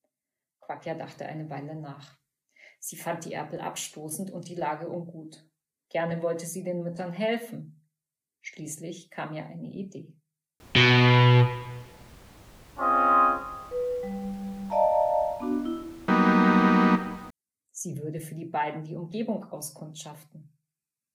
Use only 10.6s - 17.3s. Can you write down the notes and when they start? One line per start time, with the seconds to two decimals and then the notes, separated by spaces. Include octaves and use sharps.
10.76 B2
12.79 C4 C#4 F4 G#4 D#5
13.71 B4
14.03 G3
14.70 D5 D#5 F5 A5 A#5
15.40 B3 D4 F#4
15.65 E4
16.08 F#3 G3 A#3 B3 D#4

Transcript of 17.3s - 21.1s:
Sie würde für die beiden die Umgebung auskundschaften.